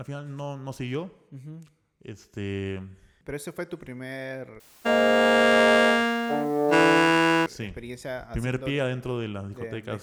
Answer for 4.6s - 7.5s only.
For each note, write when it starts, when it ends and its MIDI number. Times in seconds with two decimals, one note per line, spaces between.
4.86 5.97 44
4.86 5.97 56
4.86 6.45 58
6.29 7.04 50
6.71 7.44 52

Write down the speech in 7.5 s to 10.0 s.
Sí. experiencia primer pie adentro de las de discotecas,